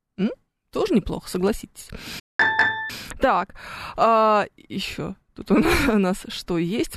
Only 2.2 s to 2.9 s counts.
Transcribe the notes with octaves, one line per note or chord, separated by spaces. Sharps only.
A5 A6
A5 A6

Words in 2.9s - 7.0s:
Так, а, еще Тут у нас что есть?